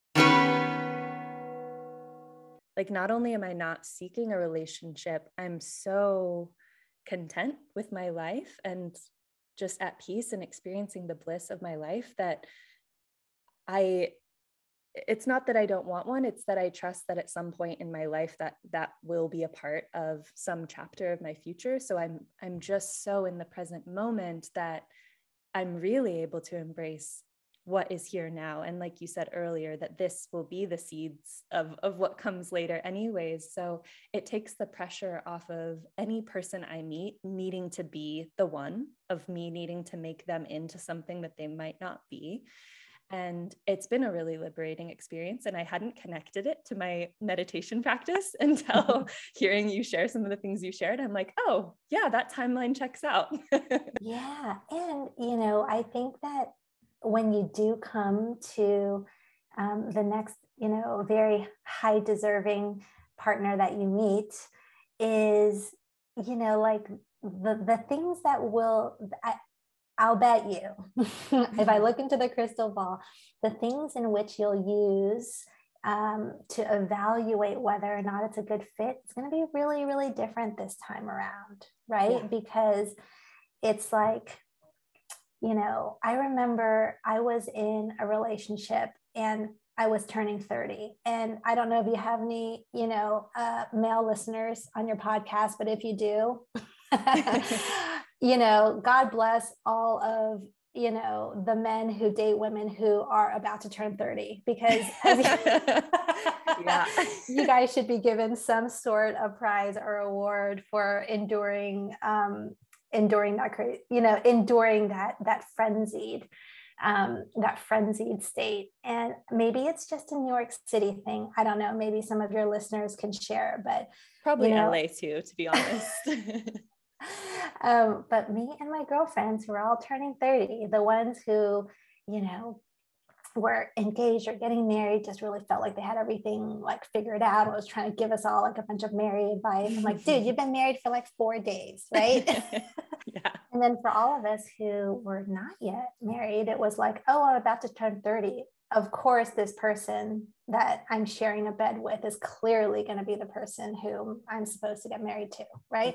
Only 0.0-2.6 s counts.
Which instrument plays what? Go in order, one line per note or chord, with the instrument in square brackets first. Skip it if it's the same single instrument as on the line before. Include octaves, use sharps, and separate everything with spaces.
[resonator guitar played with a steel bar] D#3 B3 C#4 G4 B4